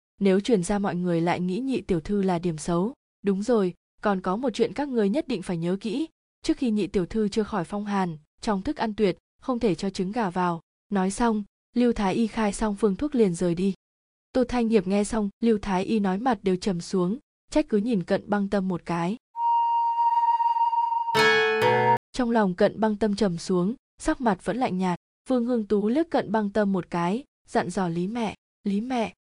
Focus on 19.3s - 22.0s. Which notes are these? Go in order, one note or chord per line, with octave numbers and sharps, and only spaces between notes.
A#5
A3 F#5 G#5
B2 A#5